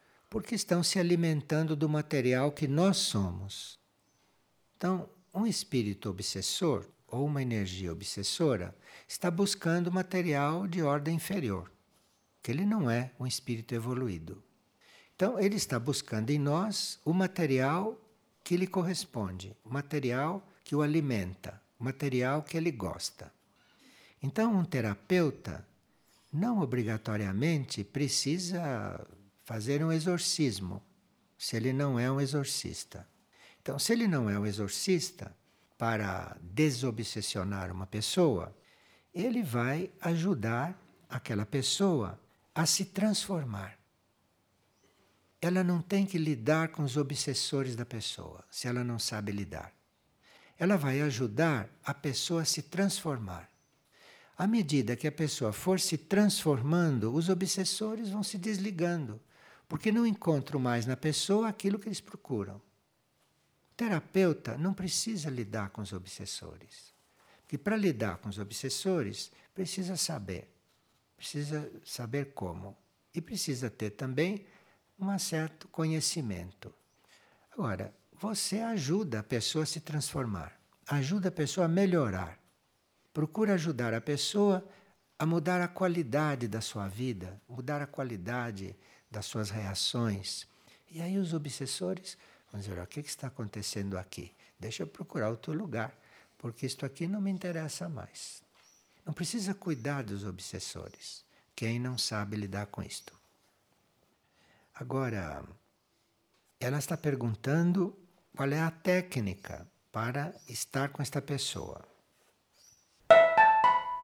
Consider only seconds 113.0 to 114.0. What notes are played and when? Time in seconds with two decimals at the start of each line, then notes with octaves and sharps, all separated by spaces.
113.11 E5
113.38 A5
113.64 B5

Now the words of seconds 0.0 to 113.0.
porque estão se alimentando do material que nós somos. Então, um espírito obsessor ou uma energia obsessora está buscando material de ordem inferior, que ele não é um espírito evoluído. Então, ele está buscando em nós o material que lhe corresponde, o material que o alimenta, o material que ele gosta. Então, um terapeuta não obrigatoriamente precisa fazer um exorcismo, se ele não é um exorcista. Então, se ele não é um exorcista, para desobsessionar uma pessoa, ele vai ajudar aquela pessoa a se transformar. Ela não tem que lidar com os obsessores da pessoa, se ela não sabe lidar. Ela vai ajudar a pessoa a se transformar. À medida que a pessoa for se transformando, os obsessores vão se desligando, porque não encontram mais na pessoa aquilo que eles procuram. O terapeuta não precisa lidar com os obsessores. Porque para lidar com os obsessores, precisa saber. Precisa saber como. E precisa ter também um certo conhecimento. Agora, você ajuda a pessoa a se transformar, ajuda a pessoa a melhorar. Procura ajudar a pessoa a mudar a qualidade da sua vida, mudar a qualidade das suas reações. E aí os obsessores vão dizer: o que está acontecendo aqui? Deixa eu procurar outro lugar, porque isto aqui não me interessa mais. Não precisa cuidar dos obsessores, quem não sabe lidar com isto. Agora, ela está perguntando qual é a técnica para estar com esta pessoa.